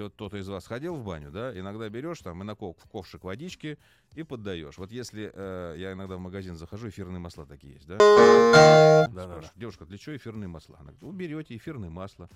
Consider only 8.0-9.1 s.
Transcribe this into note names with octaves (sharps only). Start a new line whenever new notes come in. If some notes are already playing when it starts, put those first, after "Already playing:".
Already playing: G#3 D#5
A#2
D#3 F5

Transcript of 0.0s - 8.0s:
вот кто-то из вас ходил в баню, да, иногда берешь там и на ков- в ковшик водички и поддаешь. Вот если э, я иногда в магазин захожу, эфирные масла такие есть, да?